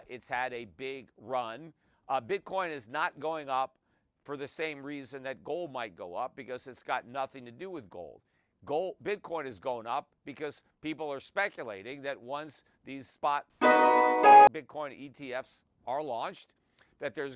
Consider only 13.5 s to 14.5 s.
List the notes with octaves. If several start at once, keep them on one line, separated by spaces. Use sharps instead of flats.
D#4 F#4 B4 D#5
G#4 C#5 G#5